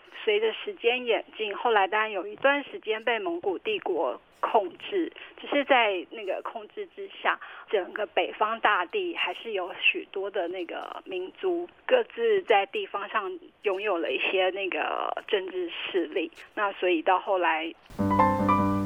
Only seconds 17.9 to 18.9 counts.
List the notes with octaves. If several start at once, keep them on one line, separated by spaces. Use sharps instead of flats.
G2
B5
C4 A5 C6
G2
B5 D6
G2